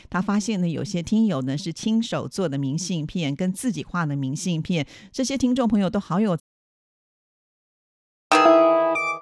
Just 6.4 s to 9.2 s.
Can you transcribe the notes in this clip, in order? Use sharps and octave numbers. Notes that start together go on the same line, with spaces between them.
D#3 E3 G#4 E6
E4
D6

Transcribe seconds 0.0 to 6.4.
他发现呢，有些听友呢是亲手做的明信片，跟自己画的明信片，这些听众朋友都好有。